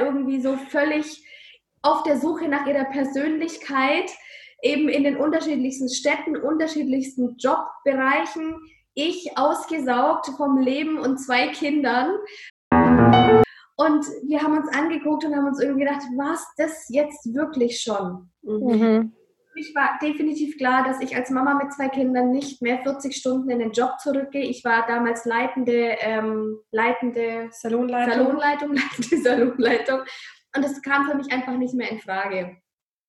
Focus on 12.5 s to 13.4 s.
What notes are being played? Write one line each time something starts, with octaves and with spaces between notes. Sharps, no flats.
E2
B3
A#2
F#5
A4